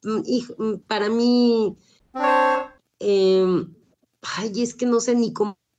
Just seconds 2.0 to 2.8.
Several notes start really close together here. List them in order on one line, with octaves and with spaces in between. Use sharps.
C4 D4 C#5 C5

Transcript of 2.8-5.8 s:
Eh, ay, es que no sé ni cómo